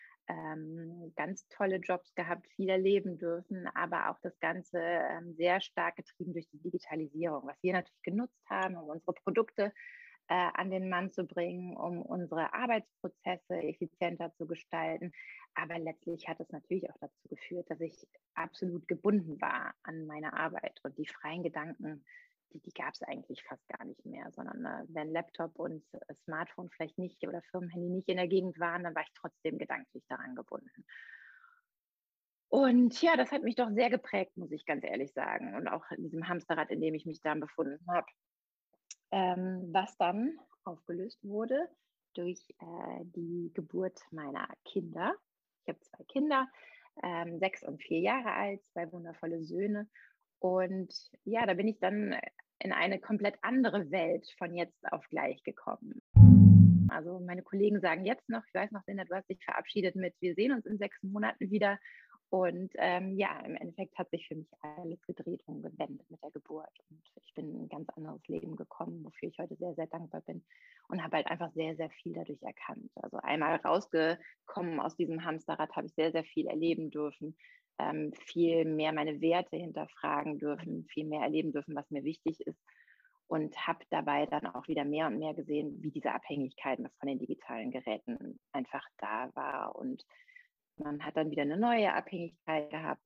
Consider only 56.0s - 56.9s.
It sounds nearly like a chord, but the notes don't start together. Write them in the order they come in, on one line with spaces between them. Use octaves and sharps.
G#2 F3 B3 G3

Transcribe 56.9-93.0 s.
Also meine Kollegen sagen jetzt noch, ich weiß noch, Linda, du hast dich verabschiedet mit, wir sehen uns in sechs Monaten wieder. Und ähm, ja, im Endeffekt hat sich für mich alles gedreht und gewendet mit der Geburt. Und ich bin in ein ganz anderes Leben gekommen, wofür ich heute sehr, sehr dankbar bin. Und habe halt einfach sehr, sehr viel dadurch erkannt. Also einmal rausgekommen aus diesem Hamsterrad habe ich sehr, sehr viel erleben dürfen. Ähm, viel mehr meine Werte hinterfragen dürfen, viel mehr erleben dürfen, was mir wichtig ist. Und habe dabei dann auch wieder mehr und mehr gesehen, wie diese Abhängigkeit von den digitalen Geräten einfach da war und man hat dann wieder eine neue Abhängigkeit gehabt.